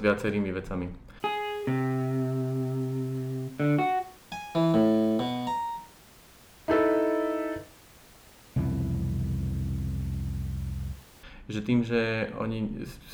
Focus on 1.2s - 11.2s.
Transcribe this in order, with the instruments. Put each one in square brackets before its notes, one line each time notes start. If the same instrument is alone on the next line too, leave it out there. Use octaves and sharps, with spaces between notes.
[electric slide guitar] G#4
C3
D3
F#4
[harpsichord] G#5
E3
A2
B2
A#5
[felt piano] D#4 E4 A4 B4
[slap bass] C2 F2 B2 E3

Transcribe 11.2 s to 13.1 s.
Že tým, že oni,